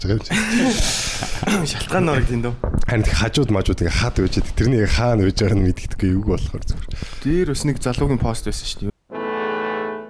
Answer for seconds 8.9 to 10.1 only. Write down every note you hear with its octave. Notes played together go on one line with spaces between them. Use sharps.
B1 E2 A2 A3 G#4 B4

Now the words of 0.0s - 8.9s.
байгаа юм чинь. Шалтгаан норог тийм дөө. Харин хажууд мажууд ингээ хаад үйж идэг. Тэрний яг хаана үйж байгааг нь мэддэггүй юу болохоор зүгээр. Дээр бас нэг залуугийн пост байсан шүү дээ.